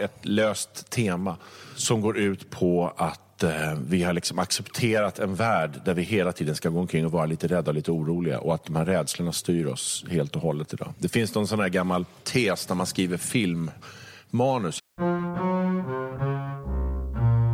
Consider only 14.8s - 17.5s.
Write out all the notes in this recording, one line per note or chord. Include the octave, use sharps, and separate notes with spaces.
F3
F#3
C3
C#3
C2
A#2